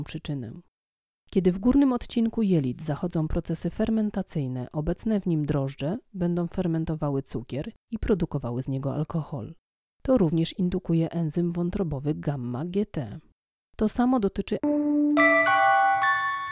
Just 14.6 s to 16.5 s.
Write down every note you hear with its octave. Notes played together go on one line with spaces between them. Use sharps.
D4
E5 D6 B6
G5 C#6 F#6
C#6 A6